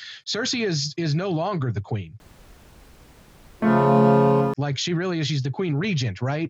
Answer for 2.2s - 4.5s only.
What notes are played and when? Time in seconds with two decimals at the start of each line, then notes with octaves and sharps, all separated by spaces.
3.62 C#3 F3 A3 F4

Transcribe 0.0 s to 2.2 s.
Cersei is is no longer the queen.